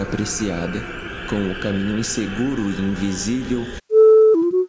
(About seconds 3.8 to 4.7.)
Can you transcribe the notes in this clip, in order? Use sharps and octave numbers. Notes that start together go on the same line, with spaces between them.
A4
E4
F4
F#4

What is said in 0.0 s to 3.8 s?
apreciada. Com o caminho inseguro e invisível,